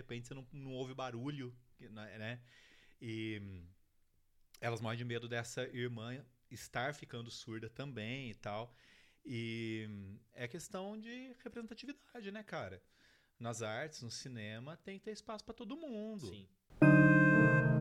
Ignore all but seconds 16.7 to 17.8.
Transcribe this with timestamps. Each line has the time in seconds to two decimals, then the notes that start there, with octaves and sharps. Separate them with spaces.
16.82 D3 F#3 D4 D#4 C5 D#7
17.30 C3 D#3 A3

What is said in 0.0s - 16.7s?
repente você não, não ouve barulho, né? E hum, elas morrem de medo dessa irmã estar ficando surda também e tal. E é questão de representatividade, né, cara? Nas artes, no cinema, tem que ter espaço para todo mundo Sim.